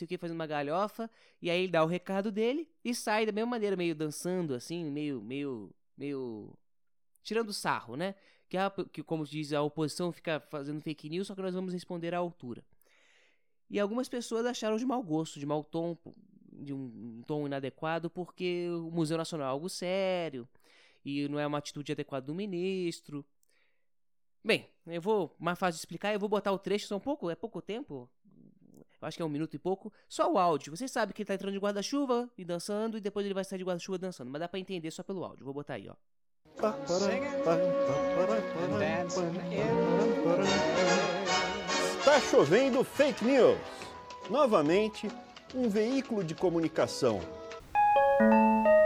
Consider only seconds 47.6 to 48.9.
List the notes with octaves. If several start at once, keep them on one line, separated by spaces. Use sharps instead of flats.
G#5
C#5
A3
A5
D#5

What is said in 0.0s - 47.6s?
o que, fazendo uma galhofa. E aí ele dá o recado dele e sai da mesma maneira, meio dançando, assim, meio, meio, meio. tirando sarro, né? Que, a, que, como diz, a oposição fica fazendo fake news, só que nós vamos responder à altura. E algumas pessoas acharam de mau gosto, de mau tom, de um, tom inadequado, porque o Museu Nacional é algo sério e não é uma atitude adequada do ministro. Bem, eu vou mais fácil de explicar, eu vou botar o trecho, são pouco, é pouco tempo. Eu acho que é um minuto e pouco. Só o áudio. Você sabe que ele tá entrando de guarda-chuva e dançando, e depois ele vai sair de guarda-chuva dançando. Mas dá pra entender só pelo áudio. Vou botar aí, ó. Está chovendo fake news. Novamente, um veículo de comunicação